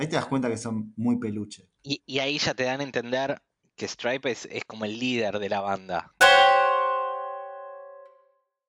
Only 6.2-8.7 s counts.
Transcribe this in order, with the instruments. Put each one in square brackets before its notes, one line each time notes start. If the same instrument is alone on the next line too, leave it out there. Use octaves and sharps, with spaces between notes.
[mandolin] G4 C5 C#5 F#5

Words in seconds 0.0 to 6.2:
Ahí te das cuenta que son muy peluche. Y, y ahí ya te dan a entender que Stripe es, es como el líder de la banda.